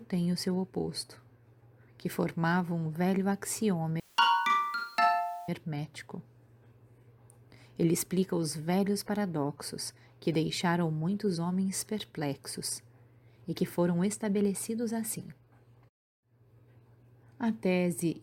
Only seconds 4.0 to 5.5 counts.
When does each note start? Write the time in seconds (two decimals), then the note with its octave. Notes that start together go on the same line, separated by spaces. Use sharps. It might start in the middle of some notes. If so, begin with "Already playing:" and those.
4.18 A#5 B5 C#6 F6 F#6
4.46 D6 B6 D7
4.74 F6
4.98 F5 A5 E6 A6